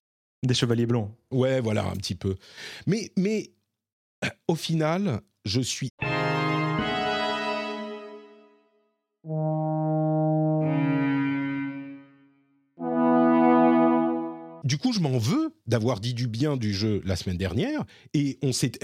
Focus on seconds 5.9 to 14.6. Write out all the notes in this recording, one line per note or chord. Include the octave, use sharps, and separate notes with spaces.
C3 D#3 D#4 F4 G#4 A5 C6
A3 D4 D#5 E5 F#5 B5
D#3
C#3
E3 B3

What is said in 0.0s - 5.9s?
Des chevaliers blancs. Ouais, voilà, un petit peu. Mais, mais au final, je suis.